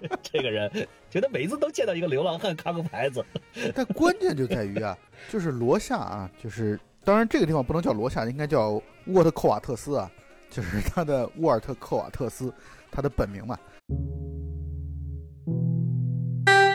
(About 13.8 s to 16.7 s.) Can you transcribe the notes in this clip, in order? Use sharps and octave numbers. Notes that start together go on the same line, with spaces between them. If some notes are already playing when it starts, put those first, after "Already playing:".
D#2 C#3
B2 E3
G4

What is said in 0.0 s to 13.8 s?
这个人，觉得每一次都见到一个流浪汉看个牌子。但关键就在于啊，就是罗夏啊，就是当然这个地方不能叫罗夏，应该叫沃特寇瓦特斯啊，就是他的沃尔特寇瓦特斯，他的本名嘛。